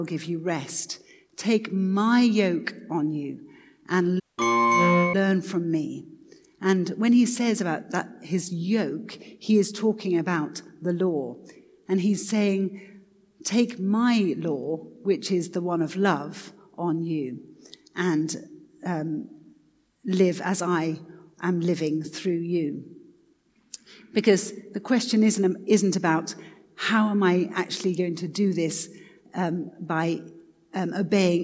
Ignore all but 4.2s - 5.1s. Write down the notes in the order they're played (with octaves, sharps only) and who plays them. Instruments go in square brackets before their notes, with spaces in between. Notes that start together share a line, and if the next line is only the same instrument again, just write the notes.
[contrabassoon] A#2 [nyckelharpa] C6 [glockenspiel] D6 C#7
[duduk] F3 [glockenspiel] C#7